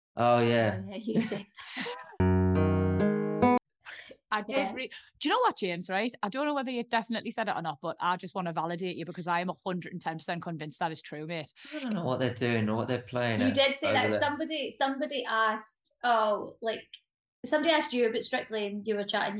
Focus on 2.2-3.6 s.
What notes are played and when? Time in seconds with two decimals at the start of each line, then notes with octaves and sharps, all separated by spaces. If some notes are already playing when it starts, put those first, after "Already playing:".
Already playing: F#2
2.55 D#3
3.00 G#3
3.42 B3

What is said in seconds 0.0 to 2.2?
oh yeah. Oh, yeah, you say.